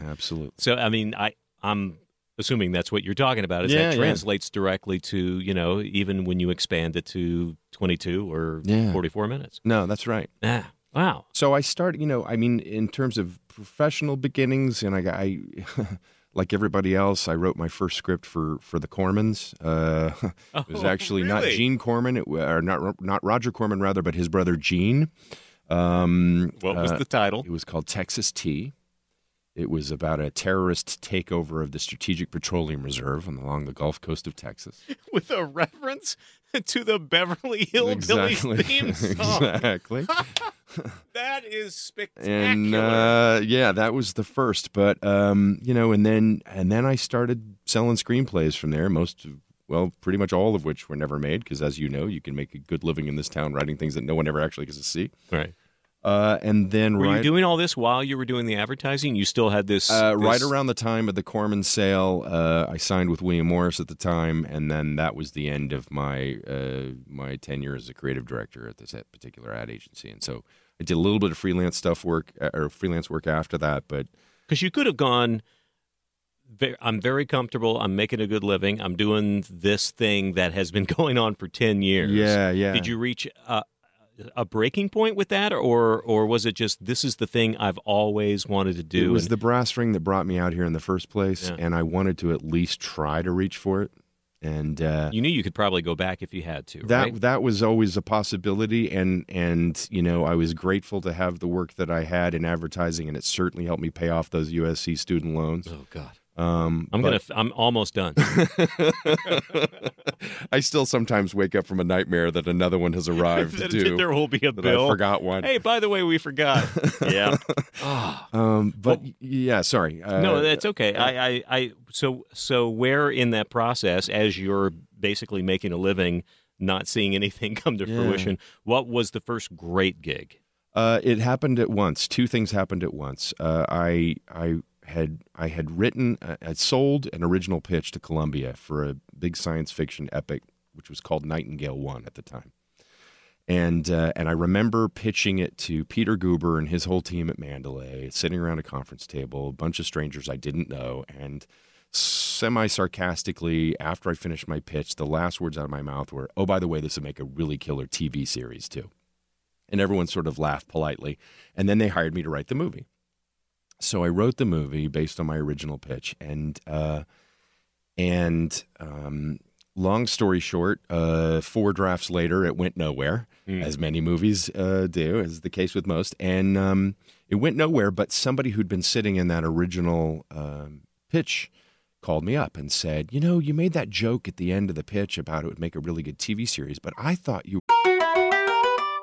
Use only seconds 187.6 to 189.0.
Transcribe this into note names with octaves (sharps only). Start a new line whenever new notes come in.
A#4
F#4
E4
F#4
G4
A#4
B4
D5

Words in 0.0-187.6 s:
Absolutely. So I mean, I I'm assuming that's what you're talking about is yeah, that translates yeah. directly to, you know, even when you expand it to 22 or yeah. 44 minutes. No, that's right. Yeah. Wow. So I started, you know, I mean, in terms of professional beginnings, and I, I like everybody else, I wrote my first script for for the Cormans. Uh, it was oh, actually really? not Gene Corman, it, or not not Roger Corman rather, but his brother Gene. Um, what was uh, the title? It was called Texas Tea. It was about a terrorist takeover of the Strategic Petroleum Reserve along the Gulf Coast of Texas. With a reference to the Beverly Hillbillies exactly. theme song. exactly. that is spectacular. And uh, yeah, that was the first. But um, you know, and then and then I started selling screenplays from there. Most well, pretty much all of which were never made because, as you know, you can make a good living in this town writing things that no one ever actually gets to see. Right. Uh, and then were right, you doing all this while you were doing the advertising? You still had this, uh, this... right around the time of the Corman sale. Uh, I signed with William Morris at the time, and then that was the end of my uh, my tenure as a creative director at this particular ad agency. And so I did a little bit of freelance stuff work uh, or freelance work after that, but because you could have gone. I'm very comfortable. I'm making a good living. I'm doing this thing that has been going on for ten years. Yeah, yeah. Did you reach a breaking point with that, or or was it just this is the thing I've always wanted to do? It was and... the brass ring that brought me out here in the first place, yeah. and I wanted to at least try to reach for it. And uh, you knew you could probably go back if you had to. That right? that was always a possibility, and and you know I was grateful to have the work that I had in advertising, and it certainly helped me pay off those USC student loans. Oh God. Um, I'm but... gonna. I'm almost done. I still sometimes wake up from a nightmare that another one has arrived. due, there will be a bill. I forgot one. Hey, by the way, we forgot. yeah. um, but well, yeah, sorry. Uh, no, that's okay. Uh, I, I, I, so, so where in that process, as you're basically making a living, not seeing anything come to yeah. fruition, what was the first great gig? Uh, it happened at once. Two things happened at once. Uh, I, I had I had written, uh, I sold an original pitch to Columbia for a big science fiction epic, which was called Nightingale One at the time, and uh, and I remember pitching it to Peter Guber and his whole team at Mandalay, sitting around a conference table, a bunch of strangers I didn't know, and semi sarcastically, after I finished my pitch, the last words out of my mouth were, "Oh, by the way, this would make a really killer TV series too." And everyone sort of laughed politely, and then they hired me to write the movie so I wrote the movie based on my original pitch, and uh, and um, long story short, uh, four drafts later, it went nowhere, Hmm. as many movies uh, do, as the case with most. And um, it went nowhere, but somebody who'd been sitting in that original um, pitch called me up and said, You know, you made that joke at the end of the pitch about it would make a really good TV series, but I thought you